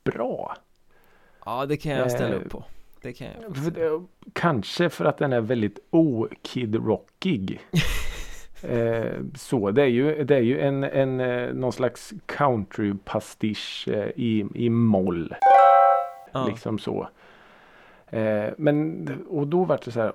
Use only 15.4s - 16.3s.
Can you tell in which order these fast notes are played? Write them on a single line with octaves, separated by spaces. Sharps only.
G5 C5 C#5 F5 E6